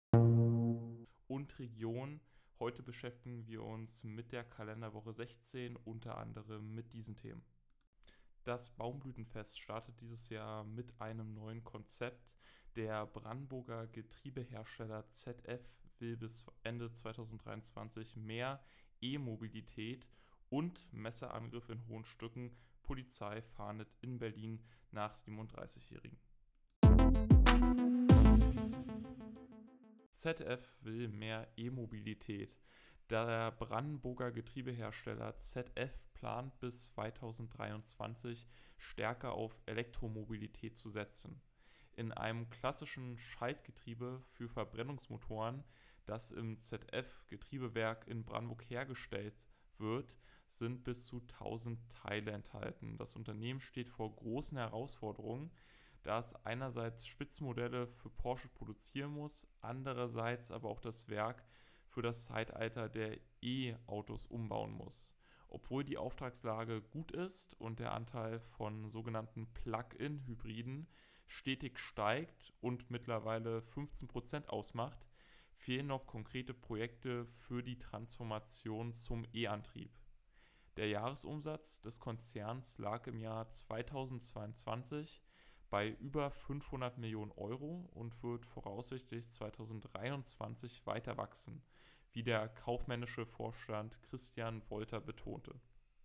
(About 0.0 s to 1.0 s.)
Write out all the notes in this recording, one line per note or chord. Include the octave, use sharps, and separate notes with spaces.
A#2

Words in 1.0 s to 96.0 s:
und Region. Heute beschäftigen wir uns mit der Kalenderwoche 16, unter anderem mit diesen Themen. Das Baumblütenfest startet dieses Jahr mit einem neuen Konzept. Der Brandenburger Getriebehersteller ZF will bis Ende 2023 mehr E-Mobilität und Messerangriff in hohen Stücken. Polizei fahndet in Berlin nach 37-Jährigen. ZF will mehr E-Mobilität. Der Brandenburger Getriebehersteller ZF plant bis 2023 stärker auf Elektromobilität zu setzen. In einem klassischen Schaltgetriebe für Verbrennungsmotoren, das im ZF-Getriebewerk in Brandenburg hergestellt wird, sind bis zu 1000 Teile enthalten. Das Unternehmen steht vor großen Herausforderungen, da es einerseits Spitzenmodelle für Porsche produzieren muss, andererseits aber auch das Werk für das Zeitalter der E-Autos umbauen muss. Obwohl die Auftragslage gut ist und der Anteil von sogenannten Plug-in-Hybriden stetig steigt und mittlerweile 15% ausmacht, fehlen noch konkrete Projekte für die Transformation zum E-Antrieb. Der Jahresumsatz des Konzerns lag im Jahr 2022 bei über 500 Millionen Euro und wird voraussichtlich 2023 weiter wachsen, wie der kaufmännische Vorstand Christian Wolter betonte